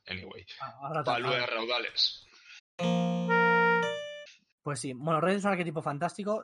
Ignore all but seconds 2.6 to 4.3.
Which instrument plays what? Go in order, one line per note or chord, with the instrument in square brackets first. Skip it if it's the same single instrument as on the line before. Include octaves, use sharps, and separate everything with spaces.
[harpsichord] F3 A#3
[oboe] A#4
[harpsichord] D5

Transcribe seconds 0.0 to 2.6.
Anyway. Te- Value raudales.